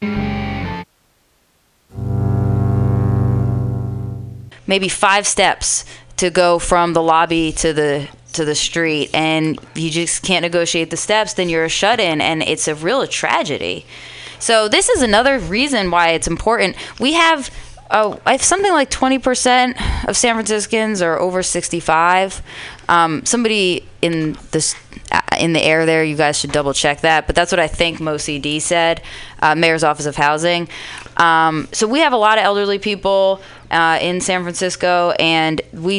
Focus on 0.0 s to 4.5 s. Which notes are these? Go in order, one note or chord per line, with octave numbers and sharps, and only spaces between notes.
G#2 G3 G#3
F#1 C#4 G4
F2 A4
B1 G2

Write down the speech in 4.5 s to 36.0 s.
maybe five steps to go from the lobby to the to the street, and you just can't negotiate the steps. Then you're a shut in, and it's a real tragedy. So this is another reason why it's important. We have oh, I have something like 20% of San Franciscans are over 65. Um, somebody in this uh, in the air there, you guys should double check that. But that's what I think MoCD said, uh, Mayor's Office of Housing. Um, so we have a lot of elderly people uh, in San Francisco, and we